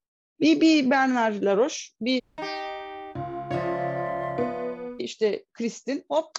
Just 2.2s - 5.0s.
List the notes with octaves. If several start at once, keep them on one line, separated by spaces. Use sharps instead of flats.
D#4 G4
C#2 F4
C#2 F3 C#5 D5 E5 C6
B3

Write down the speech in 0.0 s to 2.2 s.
Bir, bir Bernard Laroche, bir